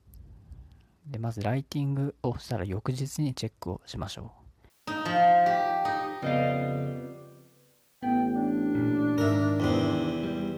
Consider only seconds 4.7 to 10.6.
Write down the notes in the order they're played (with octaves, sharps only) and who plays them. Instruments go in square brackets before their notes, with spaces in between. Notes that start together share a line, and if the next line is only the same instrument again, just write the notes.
[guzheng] D#4
F3
G4
D#4
[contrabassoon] F2 [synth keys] C#3 [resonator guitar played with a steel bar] G3 D#5 F5 [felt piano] B3
[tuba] A1 [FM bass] B3 [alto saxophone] G5
[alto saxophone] D4
[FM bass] A#2
[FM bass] G#2 [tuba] D#3 [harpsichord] A#4 E5
[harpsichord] E2 C3 C4
[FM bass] G3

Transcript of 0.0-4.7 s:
で、まずライティングをしたら翌日にチェックをしましょう。